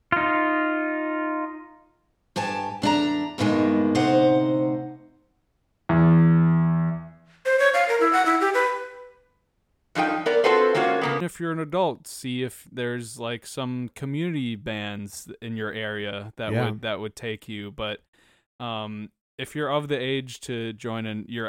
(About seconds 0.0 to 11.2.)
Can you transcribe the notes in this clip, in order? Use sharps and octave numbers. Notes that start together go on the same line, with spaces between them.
D#4 F4
G2 G4 G#5 A5
E2 D4 F#4 A#5
E2 G2 B2 D#3 G#3 A#3
D2 C3 D#4 C5 F#5
E2
C5
C#5
F5
A#4
E4
F#5
E4
G4
B4
G2 F3 D#4 G#4 G5
B3 A#4 D5
C4 F4 F#4 A4 B4 C5
G#3 A#3 C#4 F4 F#4
C#3 A#3 B3